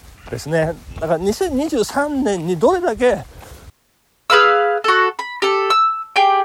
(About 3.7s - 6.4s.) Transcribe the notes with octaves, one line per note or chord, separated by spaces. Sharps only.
G#4 B4 F5 E6
F#4 A4
B5
G4 A4
E6
G4 G#4 G5